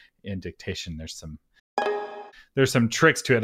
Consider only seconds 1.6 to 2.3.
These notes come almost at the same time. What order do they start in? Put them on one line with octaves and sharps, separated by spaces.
G#5 D#5 G#4